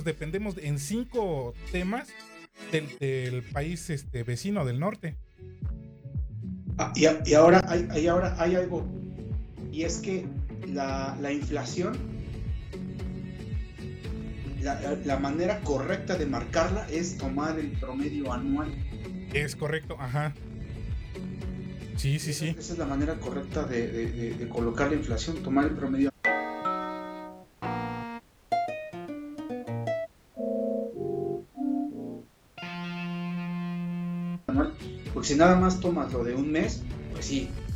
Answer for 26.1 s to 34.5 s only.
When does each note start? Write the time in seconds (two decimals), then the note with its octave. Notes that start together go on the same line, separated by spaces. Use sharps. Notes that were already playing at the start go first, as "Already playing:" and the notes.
26.25 A#3 D#4 G#4 A4 C#5 F#5 G5 B6
26.65 F#3 E6
27.62 A#1 A#3 B3 F#5
28.52 F5
28.68 D#5
28.93 F3
29.08 D4
29.38 D#4
29.49 B3
29.67 A#2
29.87 E5
30.38 A3 B3 A#4 C5 C#5 E5
30.93 G1 F#2 C#3 F4 G4 G#4
31.57 C4 D4 F5
31.89 A#1 F2
32.58 F3 F5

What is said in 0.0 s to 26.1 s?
Dependemos en cinco temas del, del país este, vecino del norte. Ah, y, a- y ahora hay, y ahora hay algo, y es que la, la inflación, la, manera correcta de marcarla es tomar el promedio anual. Es correcto, ajá. Sí, sí, sí. Esa es la manera correcta de, de- de- de colocar la inflación, tomar el promedio